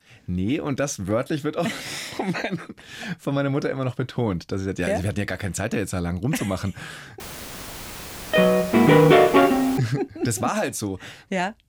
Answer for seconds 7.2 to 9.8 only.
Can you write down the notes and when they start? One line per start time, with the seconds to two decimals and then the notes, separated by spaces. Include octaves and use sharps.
8.34 F#3 B4 D#5
8.73 G#2 A#3 E4 F#4
8.87 D#3 D4 G4 A#4 B4 B5
9.11 F#4 A4 D5 D#5 F5 F#5
9.34 C#4 F#4 G4 C#5 D5 F5
9.50 C4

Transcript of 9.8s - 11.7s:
das war halt so. Ja.